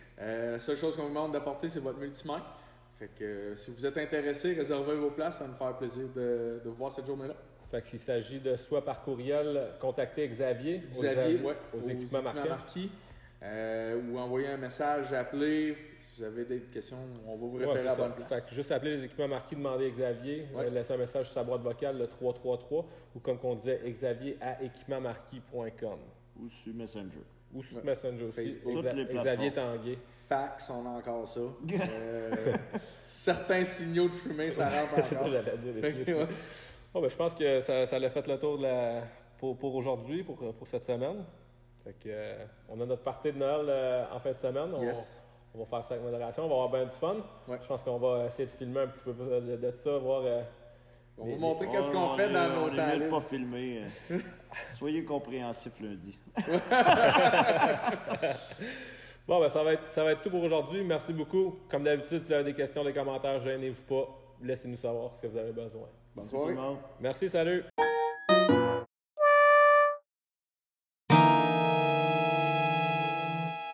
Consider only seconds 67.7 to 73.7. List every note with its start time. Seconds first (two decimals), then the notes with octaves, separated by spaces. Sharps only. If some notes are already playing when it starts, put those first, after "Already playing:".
67.78 A#4 G5 A#5 G#6
68.29 F#3 F4 D#5
68.49 F#2 A#2 B4
69.20 D5
71.10 D3 E3 A#3 D#4 E5 G#5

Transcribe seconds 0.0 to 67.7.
Euh, la seule chose qu'on vous demande d'apporter, c'est votre multimètre. Fait que euh, si vous êtes intéressé, réservez vos places, ça va nous faire plaisir de, de voir cette journée-là. Fait qu'il s'agit de soit par courriel, contacter Xavier, aux- Xavier, ouais, aux, équipements marqués. marquis, euh, ou envoyer un message, appeler. Si vous avez des questions, on va vous référer à la ça. bonne place. Fait que juste appeler les équipements marqués, demander à Xavier, Ouais. euh, laisser un message sur sa boîte vocale, le 333, ou comme qu'on disait, Xavier à équipemansmarquis.com. Ou sur Messenger. Ou sur Ouais. Messenger aussi. Facebook. Toutes les plateformes. Xavier Tanguay. Fax, on a encore ça. Euh, certains signaux de fumée, ça rentre C'est ça que encore. j'allais dire. les Bon, ben, je pense que ça, ça l'a fait le tour de la, pour, pour aujourd'hui, pour, pour cette semaine. Fait que, euh, on a notre partie de Noël euh, en fin de semaine. On, Yes. on va faire ça avec modération. On va avoir bien du fun. Ouais. Je pense qu'on va essayer de filmer un petit peu de, de ça, voir. euh, On Les- va montrer qu'est-ce Oh, qu'on on fait dans on nos temps libres. pas filmer. euh. Soyez compréhensifs lundi. Bon, ben, ça va, être, ça va être tout pour aujourd'hui. Merci beaucoup. Comme d'habitude, si vous avez des questions, des commentaires, gênez-vous pas. Laissez-nous savoir ce que vous avez besoin. Bonne Tout le soirée. monde. Merci, salut!